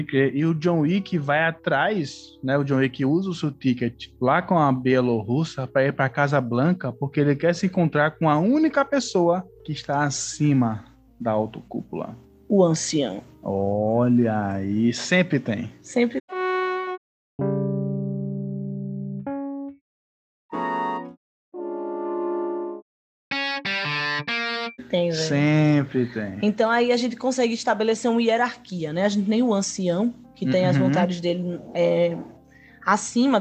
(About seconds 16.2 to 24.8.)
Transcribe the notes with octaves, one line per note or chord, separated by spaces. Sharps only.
F#4
C#3 G3
C#4
F3 A3 B3 C#4 F#4 G#4 A#5
G#3 C#4 D4 F4
C#4
G3
D3
A#3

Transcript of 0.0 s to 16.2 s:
crer. E o John Wick vai atrás, né? O John Wick usa o seu ticket lá com a Bielorrussa para ir para Casa Blanca, porque ele quer se encontrar com a única pessoa que está acima da autocúpula. o ancião Olha aí, sempre tem. sempre